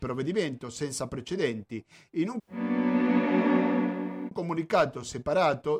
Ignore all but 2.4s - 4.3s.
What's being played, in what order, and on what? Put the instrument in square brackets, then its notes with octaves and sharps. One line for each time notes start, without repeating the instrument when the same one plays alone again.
[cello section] F#3 A#3 B3 D4